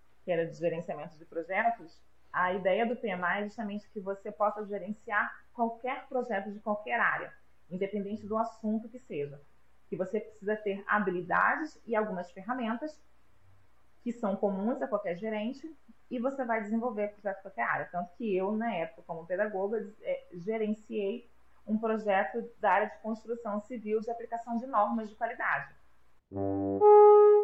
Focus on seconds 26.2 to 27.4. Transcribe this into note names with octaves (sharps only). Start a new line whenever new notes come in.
G2
G#4